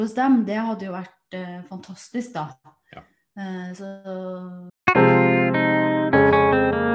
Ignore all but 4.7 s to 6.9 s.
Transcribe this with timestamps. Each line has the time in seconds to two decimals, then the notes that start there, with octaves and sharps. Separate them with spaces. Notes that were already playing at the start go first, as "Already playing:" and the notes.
4.88 F#4
4.95 C3 F3 G#3 C4 F4
5.54 D#4
6.13 F2 C#3 G#3 C#4
6.33 C#4
6.53 C4
6.73 A#3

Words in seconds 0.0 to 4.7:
hos dem, det hadde jo vært uh, fantastisk, da. Ja. så